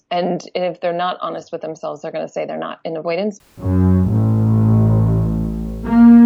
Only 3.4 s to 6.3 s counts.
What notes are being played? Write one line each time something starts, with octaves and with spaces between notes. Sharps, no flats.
F#2
A1
A#3